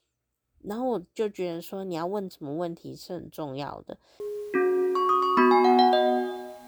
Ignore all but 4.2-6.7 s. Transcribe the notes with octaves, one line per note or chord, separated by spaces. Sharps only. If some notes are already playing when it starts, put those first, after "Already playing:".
Already playing: G#4
C#4 F#4
C#6
D#6
C#6
B3 F#4 B5
G#5
F#5
F#5
D#5